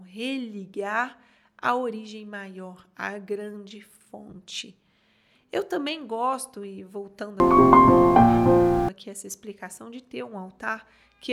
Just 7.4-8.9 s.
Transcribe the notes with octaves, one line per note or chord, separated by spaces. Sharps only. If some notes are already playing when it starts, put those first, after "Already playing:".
Already playing: C3 F3 C6
C#6
C3
C6
F3
A#2 G5
F3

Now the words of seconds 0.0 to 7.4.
religar a origem maior, a grande fonte. Eu também gosto, e voltando